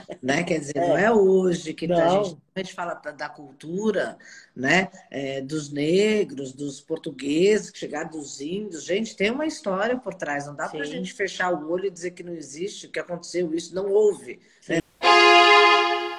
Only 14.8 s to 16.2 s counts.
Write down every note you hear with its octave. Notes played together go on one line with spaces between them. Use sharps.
F4 G#4